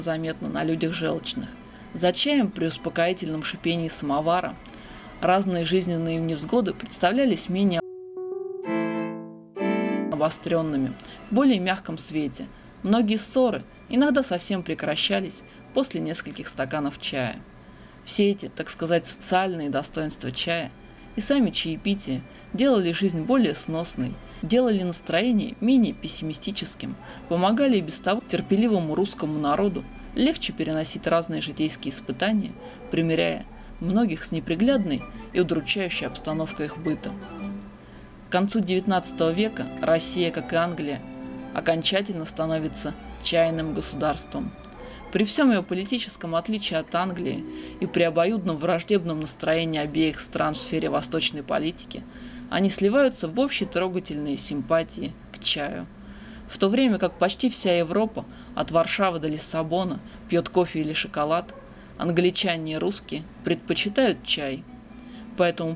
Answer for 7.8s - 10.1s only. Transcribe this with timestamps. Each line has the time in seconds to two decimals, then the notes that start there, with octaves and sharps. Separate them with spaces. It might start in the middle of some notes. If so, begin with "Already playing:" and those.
Already playing: F#4
8.17 F#4
8.32 G4
8.63 E3 A3 E4 A4 C5
9.56 G3 C4 E4 G4 A4 D5
9.69 A3
9.80 B3
9.92 D4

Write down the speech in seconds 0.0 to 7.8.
заметно на людях желчных. За чаем при успокоительном шипении самовара– Разные жизненные невзгоды представлялись менее